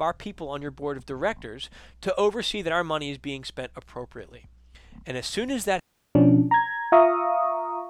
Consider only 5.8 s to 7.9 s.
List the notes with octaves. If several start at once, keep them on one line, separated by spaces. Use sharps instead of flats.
B2 F3 C#4 D4
A#5 G#6
F4 E5 F5 A#5 C#6 D#6